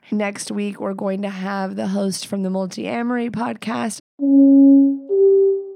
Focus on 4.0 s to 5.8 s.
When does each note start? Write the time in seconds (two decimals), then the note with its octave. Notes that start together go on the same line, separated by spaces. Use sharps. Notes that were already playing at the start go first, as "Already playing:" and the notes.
4.21 C#4
5.10 G4